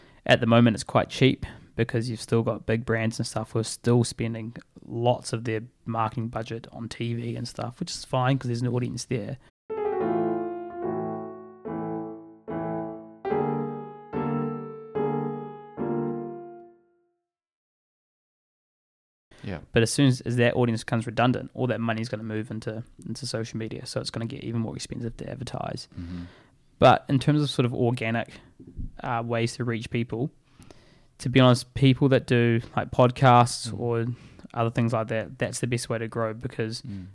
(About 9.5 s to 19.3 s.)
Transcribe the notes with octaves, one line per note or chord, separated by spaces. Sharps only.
A4
G#4
G4
F#4
A2 E3 A3 F4
F4
A2 E3 A3 F#4
A2 E3 A3
A2 E3 A3
G4
D3 G3 A#3 G#4
D3 G3 A#3 A4
D3 G3 A#3 G#4
D3 G3 A#3 F4